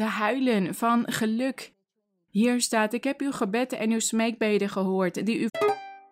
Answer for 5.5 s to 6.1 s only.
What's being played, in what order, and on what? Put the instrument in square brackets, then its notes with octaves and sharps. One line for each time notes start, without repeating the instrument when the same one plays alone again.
[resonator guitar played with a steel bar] E5
G#4
G5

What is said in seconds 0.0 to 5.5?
huilen van geluk. Hier staat: Ik heb uw gebed en uw smeekbeden gehoord, die u